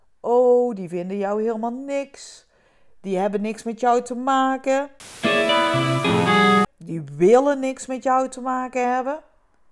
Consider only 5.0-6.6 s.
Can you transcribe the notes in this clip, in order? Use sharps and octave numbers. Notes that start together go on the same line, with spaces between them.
A#3 E4 G#4 C#5 D5
B3 D5
C3 D6
F2 A2 G#4
G3 F#4 G#4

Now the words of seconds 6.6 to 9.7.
Die willen niks met jou te maken hebben.